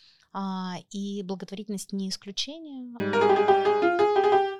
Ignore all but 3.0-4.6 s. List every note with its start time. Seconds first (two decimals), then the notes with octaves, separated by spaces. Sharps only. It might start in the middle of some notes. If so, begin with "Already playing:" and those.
Already playing: G#2 G3
3.13 A#4
3.21 G#4
3.29 G4
3.36 G#4
3.48 G4
3.65 G#4
3.82 F4
3.99 G#4
4.16 G4
4.24 G#4
4.32 G4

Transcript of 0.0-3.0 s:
А, и благотворительность не исключение,